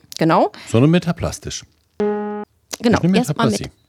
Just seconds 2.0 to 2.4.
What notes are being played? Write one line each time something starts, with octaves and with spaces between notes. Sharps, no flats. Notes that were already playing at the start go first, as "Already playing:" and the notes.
Already playing: G#3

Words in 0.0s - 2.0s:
Genau. sondern metaplastisch.